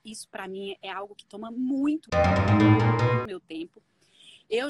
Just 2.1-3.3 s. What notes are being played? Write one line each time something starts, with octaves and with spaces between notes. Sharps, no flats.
F2
F#2
G2
G#2
A2
A#2
B2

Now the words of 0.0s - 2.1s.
isso para mim é algo que toma muito